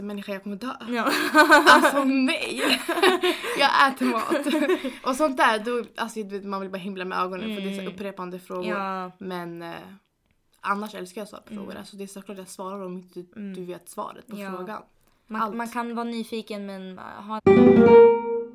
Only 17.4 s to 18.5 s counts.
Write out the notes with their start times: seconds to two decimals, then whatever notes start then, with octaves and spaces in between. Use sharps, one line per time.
17.46 G4
17.56 B3
17.66 G4
17.76 A#3
17.86 A#4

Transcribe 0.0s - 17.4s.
människa jag kommer dö. Ja. Alltså nej! jag äter mat. och sånt där, då, alltså man vill bara himla med ögonen för det är så upprepande frågor. Mm. Ja. Men eh, annars älskar jag att svara på frågor. Alltså det är såklart jag svarar om inte du vet svaret på Mm. Frågan. Man, man kan vara nyfiken men ha